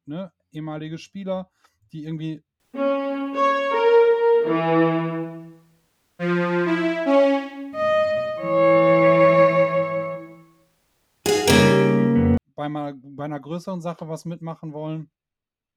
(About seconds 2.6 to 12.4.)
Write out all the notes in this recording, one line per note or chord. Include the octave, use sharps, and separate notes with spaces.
C#4
C#5
A#4
A#4
E3
F3
E4
C#4
D#5
E3 C#5
F#4 G#4 F5
C#3 G3 A#3 D#4 G4
F2 B3